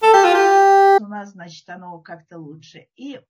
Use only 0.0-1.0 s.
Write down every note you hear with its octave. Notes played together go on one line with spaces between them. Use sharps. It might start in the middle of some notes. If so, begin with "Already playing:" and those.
A4
G4
F4
G4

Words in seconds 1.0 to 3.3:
у нас, значит, оно как-то лучше. И